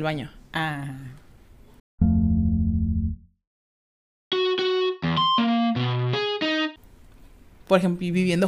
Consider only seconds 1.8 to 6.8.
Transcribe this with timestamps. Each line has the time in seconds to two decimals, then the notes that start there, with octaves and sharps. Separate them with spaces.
2.01 D1 F2 F3 A3
4.33 F#4
4.59 F#4
5.03 E2
5.17 C6
5.38 A#3
5.76 B2
6.13 G#4
6.42 D#4